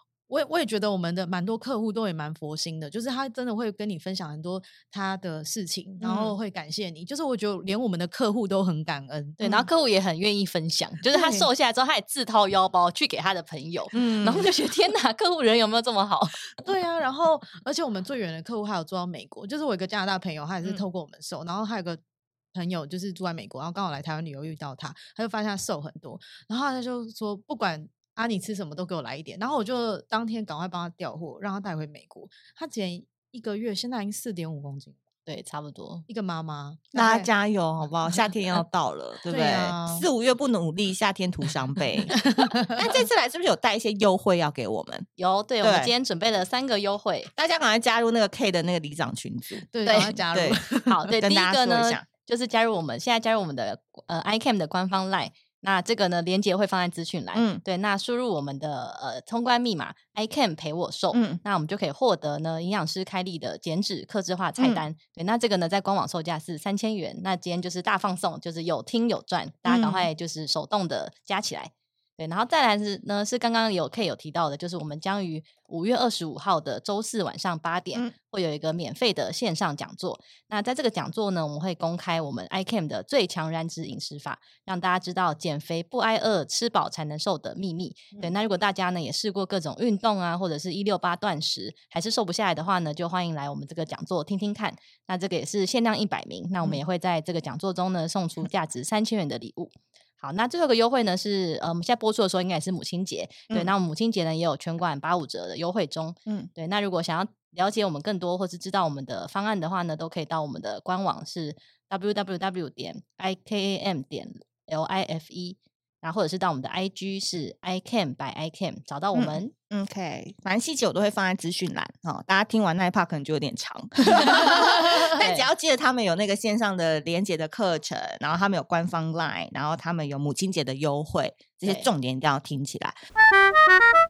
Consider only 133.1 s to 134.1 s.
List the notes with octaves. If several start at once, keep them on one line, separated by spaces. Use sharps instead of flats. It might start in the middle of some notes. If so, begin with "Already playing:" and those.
A5
G4
D#5
F#4
A#4
E5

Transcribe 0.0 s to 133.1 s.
我也我也觉得我们的蛮多客户都也蛮佛心的，就是他真的会跟你分享很多他的事情，然后会感谢你。嗯、就是我觉得连我们的客户都很感恩，对，然后客户也很愿意分享，就是他瘦下来之后，他也自掏腰包去给他的朋友，嗯，然后就觉得天哪，客户人有没有这么好？对啊，然后而且我们最远的客户还有做到美国，就是我一个加拿大朋友，他也是透过我们瘦，嗯、然后还有个朋友就是住在美国，然后刚好来台湾旅游遇到他，他就发现他瘦很多，然后他就说不管。啊！你吃什么都给我来一点，然后我就当天赶快帮他调货，让他带回美国。他减一个月，现在已经四点五公斤，对，差不多。一个妈妈，大家加油好不好？夏天要 到了，对不对？四五月不努力，夏天徒伤悲。那这次来是不是有带一些优惠要给我们？有，对，对我们今天准备了三个优惠，大家赶快加入那个 K 的那个里长群组，对，赶快加入。好，对，第一个呢，就是加入我们现在加入我们的呃 iCAM 的官方 LINE。那这个呢，连接会放在资讯栏。嗯，对，那输入我们的呃通关密码 “I can 陪我瘦，嗯，那我们就可以获得呢营养师开立的减脂克制化菜单。嗯、对，那这个呢在官网售价是三千元，那今天就是大放送，就是有听有赚，大家赶快就是手动的加起来。嗯 对，然后再来是呢，是刚刚有 K 有提到的，就是我们将于五月二十五号的周四晚上八点，嗯、会有一个免费的线上讲座。那在这个讲座呢，我们会公开我们 ICAM 的最强燃脂饮食法，让大家知道减肥不挨饿，吃饱才能瘦的秘密。对，那如果大家呢也试过各种运动啊，或者是一六八断食，还是瘦不下来的话呢，就欢迎来我们这个讲座听听看。那这个也是限量一百名，那我们也会在这个讲座中呢送出价值三千元的礼物。好，那最后一个优惠呢是，呃，我们现在播出的时候应该也是母亲节，嗯、对，那我们母亲节呢也有全馆八五折的优惠中，嗯，对，那如果想要了解我们更多或是知道我们的方案的话呢，都可以到我们的官网是 www 点 ikam 点 life，然后或者是到我们的 IG 是 icam by icam 找到我们。嗯 OK，反正细节我都会放在资讯栏哦。大家听完那一 part 可能就有点长，但只要记得他们有那个线上的连接的课程，然后他们有官方 Line，然后他们有母亲节的优惠，这些重点一定要听起来。